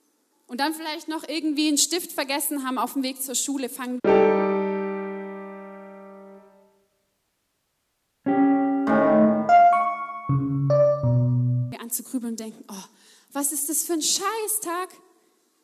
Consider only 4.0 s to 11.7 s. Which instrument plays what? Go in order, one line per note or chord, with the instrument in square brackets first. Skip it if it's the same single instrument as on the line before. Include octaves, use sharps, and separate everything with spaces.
[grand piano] G3 D#4 G4 A4
[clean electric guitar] C#4 G4
[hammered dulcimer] A2 D#3
[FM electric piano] F5
C#6
C#3
D5
B2